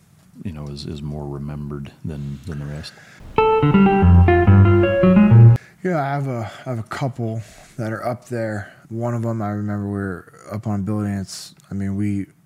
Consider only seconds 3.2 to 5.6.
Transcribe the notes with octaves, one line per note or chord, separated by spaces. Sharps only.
A4
D3
G3
G4
F2
F4
G2
F4
C#5
F#3
G#3
A#2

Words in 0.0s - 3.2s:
you know is, is more remembered than than the rest?